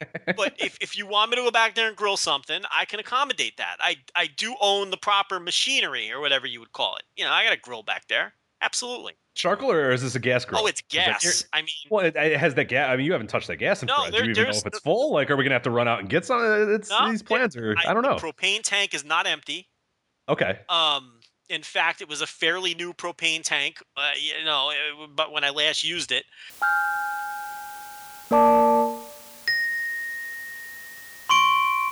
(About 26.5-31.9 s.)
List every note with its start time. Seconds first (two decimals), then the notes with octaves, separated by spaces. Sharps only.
26.62 G#5 F6 G6
28.31 A#3 A#4 D5 A5 D6
29.48 A#6
31.29 C6 C#6 D7